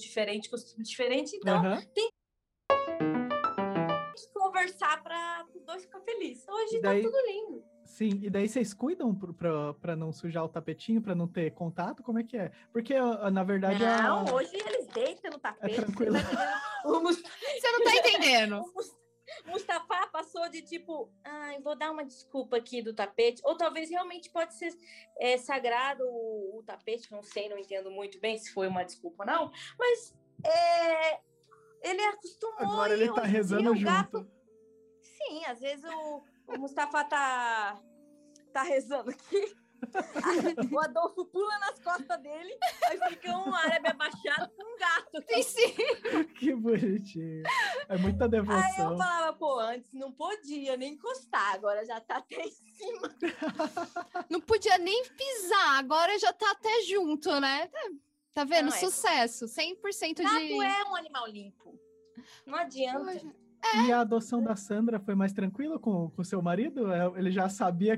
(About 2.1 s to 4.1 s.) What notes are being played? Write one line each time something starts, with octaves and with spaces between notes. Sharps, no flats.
C#5
E4
D#3
B3
D5
E6
G3
E3
D5